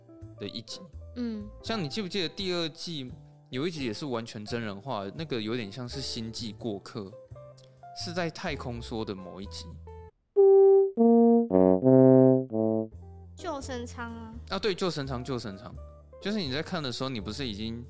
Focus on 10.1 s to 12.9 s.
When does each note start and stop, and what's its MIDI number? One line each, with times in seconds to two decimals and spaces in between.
10.37 10.86 67
10.98 11.41 58
11.51 11.73 42
11.83 12.40 48
12.52 12.81 45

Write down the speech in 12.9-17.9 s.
救生舱啊？啊，对，救生舱，救生舱，就是你在看的时候，你不是已经？